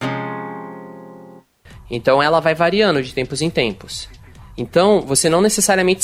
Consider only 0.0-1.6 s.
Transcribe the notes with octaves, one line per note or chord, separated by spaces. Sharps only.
C3 F3 G#3 C#4